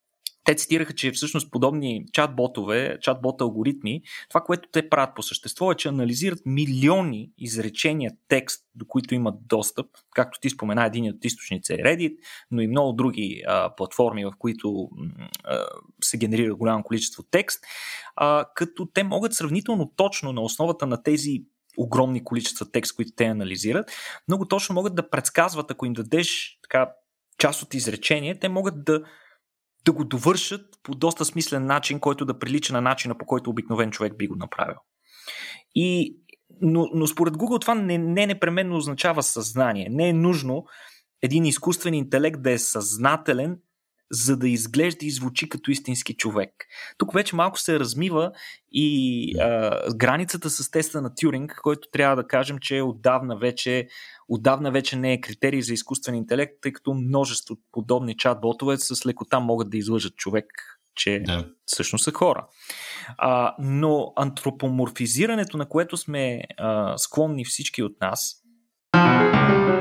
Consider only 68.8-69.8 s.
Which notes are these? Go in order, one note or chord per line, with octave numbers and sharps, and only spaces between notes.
F3
B2
G#4
C#2
G3
F#3